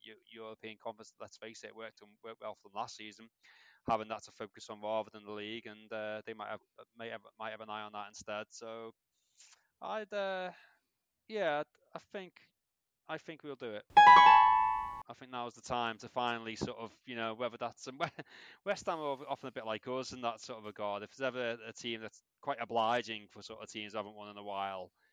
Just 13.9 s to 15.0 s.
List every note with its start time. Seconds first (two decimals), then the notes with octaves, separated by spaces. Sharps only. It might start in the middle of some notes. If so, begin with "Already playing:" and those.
13.97 G#5
14.06 B5
14.16 C#6
14.26 A5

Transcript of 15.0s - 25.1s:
I think now is the time to finally sort of, you know, whether that's and West Ham are often a bit like us in that sort of regard. If there's ever a team that's quite obliging for sort of teams who haven't won in a while,